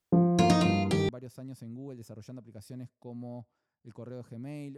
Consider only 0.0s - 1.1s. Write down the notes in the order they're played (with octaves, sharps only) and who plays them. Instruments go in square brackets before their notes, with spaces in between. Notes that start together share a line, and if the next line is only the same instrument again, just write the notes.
[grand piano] F3
[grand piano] A#3 [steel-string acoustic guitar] F4
[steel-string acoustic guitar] D#4
[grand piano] G2 [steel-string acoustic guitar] F4
[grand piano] D#3 [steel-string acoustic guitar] G4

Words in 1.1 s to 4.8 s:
varios años en Google desarrollando aplicaciones como el correo de Gmail